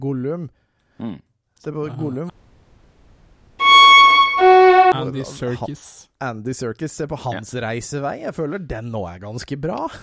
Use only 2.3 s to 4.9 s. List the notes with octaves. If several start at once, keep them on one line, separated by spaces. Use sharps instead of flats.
C#6
F#4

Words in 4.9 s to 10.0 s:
Andy Circus. Serkis. Andy Serkis. Se på hans reisevei. Jeg føler den nå er ganske bra.